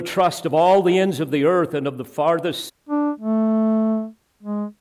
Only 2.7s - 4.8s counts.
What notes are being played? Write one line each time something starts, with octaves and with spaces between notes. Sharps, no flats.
D4
A3
G#3